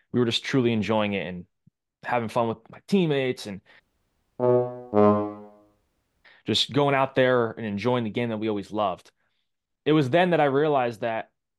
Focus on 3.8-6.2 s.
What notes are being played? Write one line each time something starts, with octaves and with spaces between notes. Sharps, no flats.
B2
G#2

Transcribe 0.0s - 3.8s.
We were just truly enjoying it and having fun with my teammates and